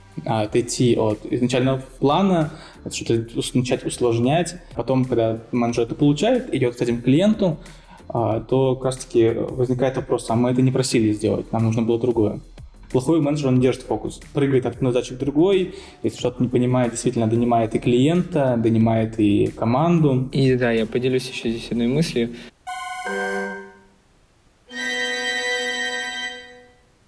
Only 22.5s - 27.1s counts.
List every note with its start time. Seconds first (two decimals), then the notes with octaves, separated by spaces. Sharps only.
22.67 F#5 C6
23.06 G3 B4 A#5 G6
24.74 B3 G6 A#6 B6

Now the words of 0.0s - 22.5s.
а, отойти от изначального плана, что-то начать усложнять. Потом, когда менеджер это получает, идет к этим клиенту, а, то как раз таки возникает вопрос, а мы это не просили сделать, нам нужно было другое. Плохой менеджер, он держит фокус, прыгает от одной задачи к другой, если что-то не понимает, действительно донимает и клиента, донимает и команду. И да, я поделюсь еще здесь одной мыслью